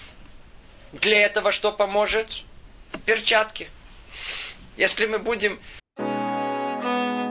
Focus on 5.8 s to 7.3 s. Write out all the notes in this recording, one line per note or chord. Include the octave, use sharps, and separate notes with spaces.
B2 G#3 B3 C#4 D#4
B3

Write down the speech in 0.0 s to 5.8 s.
Для этого что поможет? Перчатки. Если мы будем